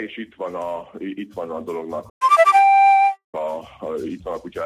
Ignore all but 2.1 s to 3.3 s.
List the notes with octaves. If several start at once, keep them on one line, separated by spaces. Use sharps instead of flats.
C6
D6
E5
D6
G5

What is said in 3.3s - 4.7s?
a, a itt van a kutya